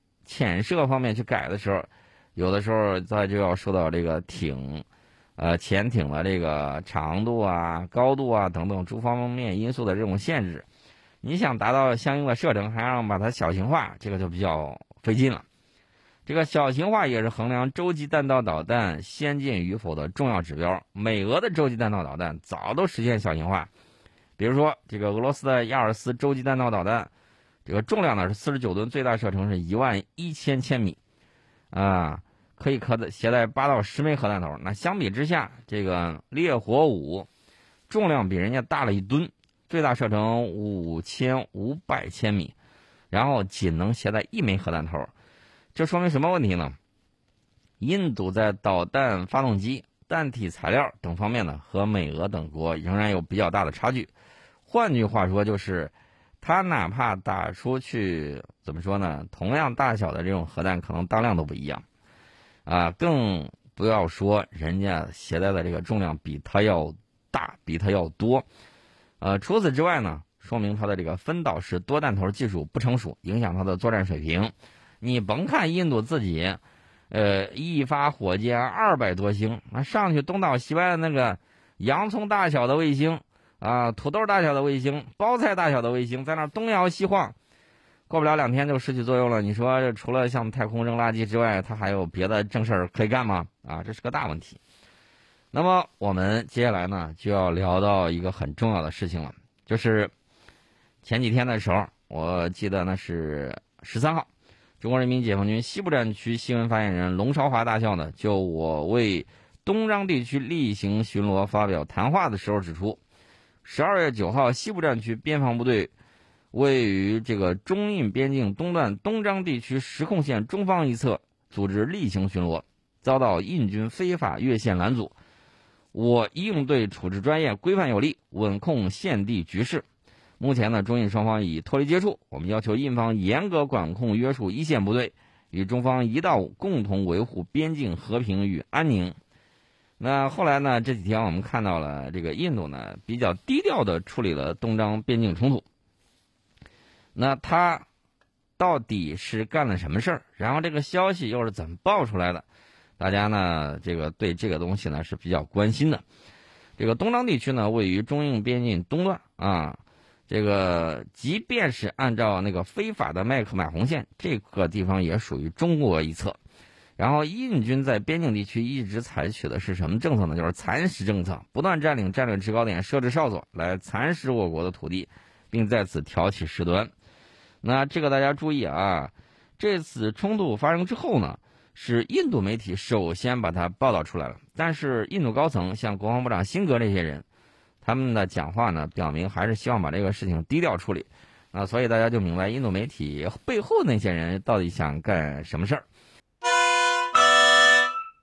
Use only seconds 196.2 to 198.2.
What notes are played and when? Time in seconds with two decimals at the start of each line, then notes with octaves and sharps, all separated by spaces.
196.44 F4 B4
197.15 B3 D5 E5 E6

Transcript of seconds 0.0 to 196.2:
潜射方面去改的时候，有的时候它就要受到这个艇，呃，潜艇的这个长度啊、高度啊等等诸方面因素的这种限制。你想达到相应的射程，还让把它小型化，这个就比较费劲了。这个小型化也是衡量洲际弹道导弹先进与否的重要指标。美俄的洲际弹道导弹早都实现小型化，比如说这个俄罗斯的亚尔斯洲际弹道导弹，这个重量呢是四十九吨，最大射程是一万一千千米，啊，可以可携带八到十枚核弹头。那相比之下，这个烈火五重量比人家大了一吨。最大射程五千五百千米，然后仅能携带一枚核弹头，这说明什么问题呢？印度在导弹发动机、弹体材料等方面呢，和美俄等国仍然有比较大的差距。换句话说，就是它哪怕打出去，怎么说呢？同样大小的这种核弹，可能当量都不一样啊！更不要说人家携带的这个重量比它要大，比它要多。呃，除此之外呢，说明它的这个分导式多弹头技术不成熟，影响它的作战水平。你甭看印度自己，呃，一发火箭二百多星，那上去东倒西歪的那个洋葱大小的卫星啊，土豆大小的卫星，包菜大小的卫星，在那东摇西晃，过不了两天就失去作用了。你说这除了向太空扔垃圾之外，它还有别的正事儿可以干吗？啊，这是个大问题。那么我们接下来呢，就要聊到一个很重要的事情了，就是前几天的时候，我记得那是十三号，中国人民解放军西部战区新闻发言人龙朝华大校呢，就我为东张地区例行巡逻发表谈话的时候指出，十二月九号，西部战区边防部队位于这个中印边境东段东张地区实控线中方一侧组织例行巡逻，遭到印军非法越线拦阻。我应对处置专业、规范有力，稳控现地局势。目前呢，中印双方已脱离接触。我们要求印方严格管控约束一线部队，与中方一道共同维护边境和平与安宁。那后来呢？这几天我们看到了这个印度呢比较低调的处理了东张边境冲突。那他到底是干了什么事儿？然后这个消息又是怎么爆出来的？大家呢，这个对这个东西呢是比较关心的。这个东张地区呢，位于中印边境东段啊。这个即便是按照那个非法的麦克买红线，这个地方也属于中国一侧。然后印军在边境地区一直采取的是什么政策呢？就是蚕食政策，不断占领战略制高点，设置哨所来蚕食我国的土地，并在此挑起事端。那这个大家注意啊，这次冲突发生之后呢？是印度媒体首先把它报道出来了，但是印度高层像国防部长辛格这些人，他们的讲话呢，表明还是希望把这个事情低调处理，啊，所以大家就明白印度媒体背后那些人到底想干什么事儿。